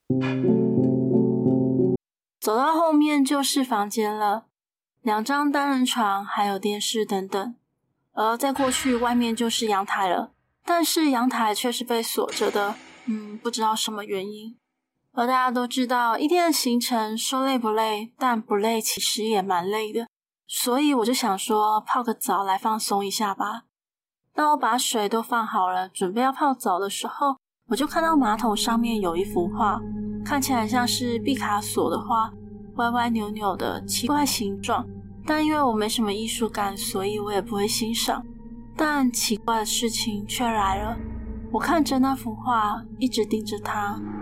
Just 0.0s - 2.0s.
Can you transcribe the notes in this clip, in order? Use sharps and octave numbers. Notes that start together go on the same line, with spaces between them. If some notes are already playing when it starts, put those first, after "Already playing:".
C3
F#3 A3
C3
F#3 A3
C3
F#3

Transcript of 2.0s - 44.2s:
走到后面就是房间了，两张单人床，还有电视等等。而再过去，外面就是阳台了，但是阳台却是被锁着的，嗯，不知道什么原因。而大家都知道，一天的行程说累不累，但不累其实也蛮累的，所以我就想说，泡个澡来放松一下吧。当我把水都放好了，准备要泡澡的时候，我就看到马桶上面有一幅画，看起来像是毕卡索的画，歪歪扭扭的奇怪形状。但因为我没什么艺术感，所以我也不会欣赏。但奇怪的事情却来了，我看着那幅画，一直盯着它，